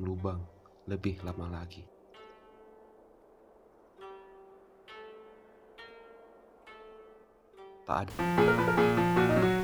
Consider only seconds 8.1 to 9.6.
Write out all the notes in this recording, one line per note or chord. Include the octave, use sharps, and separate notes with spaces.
F3
A#2 G#4
A#4
F3 B4
A#4
A#2 G#4
F3
A#2 F#4
D#4
F#3
F#4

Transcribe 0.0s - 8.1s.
lubang lebih lama lagi. Tak